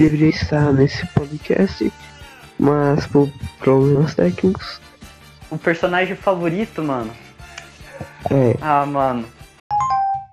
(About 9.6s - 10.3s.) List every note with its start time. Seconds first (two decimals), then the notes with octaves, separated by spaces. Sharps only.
9.71 G#5
9.81 C6
9.90 G5